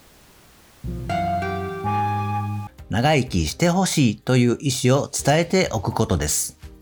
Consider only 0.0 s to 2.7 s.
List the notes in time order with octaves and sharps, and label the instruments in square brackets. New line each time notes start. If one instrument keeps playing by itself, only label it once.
[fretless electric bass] B1 F3
[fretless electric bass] F#2 E3 [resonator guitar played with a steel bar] F5 F#5
[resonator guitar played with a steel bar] G4
[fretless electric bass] G#2 [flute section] G#5 D6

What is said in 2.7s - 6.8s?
長生きしてほしいという意思を伝えておくことです。